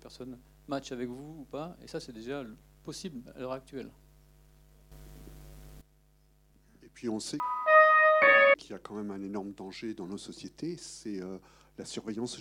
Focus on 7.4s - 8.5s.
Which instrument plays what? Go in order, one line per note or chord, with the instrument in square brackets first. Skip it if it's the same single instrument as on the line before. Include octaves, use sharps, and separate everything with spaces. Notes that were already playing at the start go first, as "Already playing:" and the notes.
Already playing: [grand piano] B5 D#6
[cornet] D#5
[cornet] C#5 [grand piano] A6 C#7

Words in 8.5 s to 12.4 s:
qu'il y a quand même un énorme danger dans nos sociétés, c'est euh, la surveillance